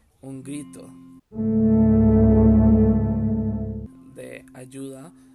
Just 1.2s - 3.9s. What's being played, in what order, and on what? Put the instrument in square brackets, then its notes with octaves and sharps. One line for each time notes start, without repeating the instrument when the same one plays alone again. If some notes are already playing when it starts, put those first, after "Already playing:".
[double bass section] C#2 G#2 A3